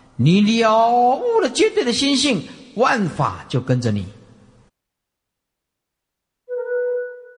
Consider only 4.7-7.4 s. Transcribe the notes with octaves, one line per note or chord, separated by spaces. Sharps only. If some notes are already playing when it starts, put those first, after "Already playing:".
B4
A#4
B4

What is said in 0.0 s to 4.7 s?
你了悟了绝对的心性，万法就跟着你。